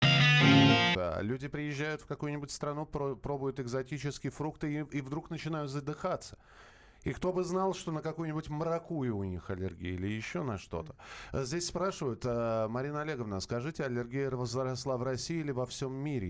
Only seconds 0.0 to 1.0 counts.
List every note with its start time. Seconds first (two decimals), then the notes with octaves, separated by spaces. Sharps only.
0.03 C#2 C#3 E3 B3 D#5 F5
0.21 D3 B3
0.41 A1 F2 C#3 F3
0.69 A#3